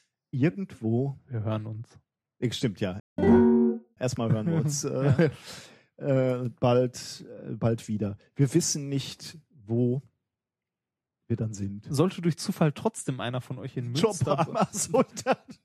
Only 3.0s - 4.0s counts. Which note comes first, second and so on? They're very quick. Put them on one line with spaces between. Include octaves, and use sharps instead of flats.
D4 G4 A#3 F#4 B3